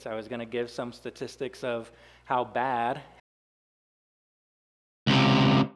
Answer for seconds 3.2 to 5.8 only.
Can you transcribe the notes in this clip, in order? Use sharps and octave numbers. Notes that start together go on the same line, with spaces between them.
C#2 C3